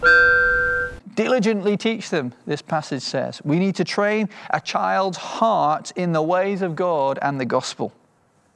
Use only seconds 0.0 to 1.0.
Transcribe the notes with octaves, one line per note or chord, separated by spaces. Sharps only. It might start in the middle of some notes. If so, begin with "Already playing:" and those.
B4 F6 G6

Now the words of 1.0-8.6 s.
Diligently teach them, this passage says. We need to train a child's heart in the ways of God and the gospel.